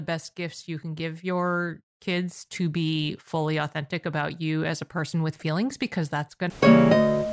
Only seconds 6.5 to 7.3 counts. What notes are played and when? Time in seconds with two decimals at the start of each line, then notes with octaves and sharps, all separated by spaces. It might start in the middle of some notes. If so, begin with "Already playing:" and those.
6.62 C#3 E3 G3 A#3 C#5
6.91 D2 D#5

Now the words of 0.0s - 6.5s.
best gifts you can give your kids to be fully authentic about you as a person with feelings because that's going